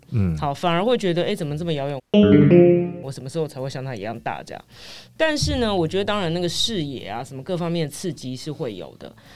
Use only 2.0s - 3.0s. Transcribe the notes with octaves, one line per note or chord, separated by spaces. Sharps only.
G#3
G2
D3
C#3
F3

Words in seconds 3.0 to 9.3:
我什么时候才会像他一样大？这样。但是呢，我觉得当然那个视野啊，什么各方面的刺激是会有的。